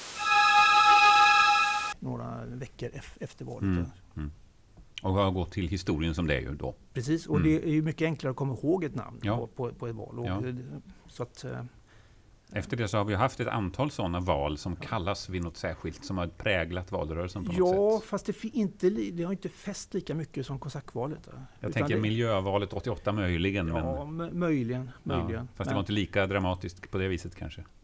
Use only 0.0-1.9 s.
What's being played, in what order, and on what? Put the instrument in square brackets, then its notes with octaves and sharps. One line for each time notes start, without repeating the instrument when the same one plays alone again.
[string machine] G#5 D#6 E6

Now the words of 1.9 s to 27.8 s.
några veckor ef- efter valet. Mm. Mm. Och har gått till historien som det är ju då. Precis, och Mm. det är ju mycket enklare att komma ihåg ett namn Ja. på, på, på ett val. Och Ja. Så att, eh, Efter det så har vi haft ett antal sådana val som kallas vid något särskilt som har präglat valrörelsen på något Ja, sätt. fast det, inte, det har inte fäst lika mycket som kosackvalet. va? Jag tänker det, miljövalet 88 möjligen. Ja, men, möjligen. möjligen. ja, fast det Men- var inte lika dramatiskt på det viset kanske.